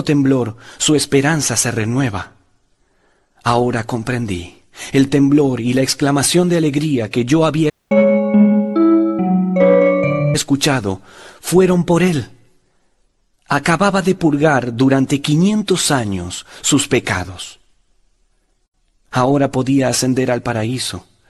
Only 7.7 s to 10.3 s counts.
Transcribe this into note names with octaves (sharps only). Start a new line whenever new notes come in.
G#3 C#5
G#3
E4
F#3
C#5
D4 B4
C#5
D3 D5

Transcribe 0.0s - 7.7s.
temblor, su esperanza se renueva. Ahora comprendí. El temblor y la exclamación de alegría que yo había